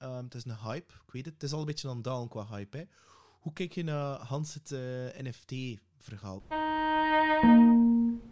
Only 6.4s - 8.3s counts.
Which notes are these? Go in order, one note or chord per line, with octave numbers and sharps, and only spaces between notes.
D#4
A#3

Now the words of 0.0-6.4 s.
Um, het is een hype, ik weet het. Het is al een beetje aan het dalen qua hype. Hè. Hoe kijk je naar Hans het uh, NFT-verhaal?